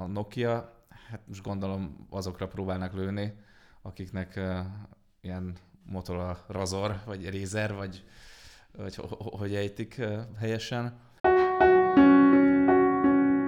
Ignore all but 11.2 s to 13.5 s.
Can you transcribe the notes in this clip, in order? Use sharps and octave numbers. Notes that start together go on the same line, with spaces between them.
F#4
F#4
C#4
C#4
F#4
C#4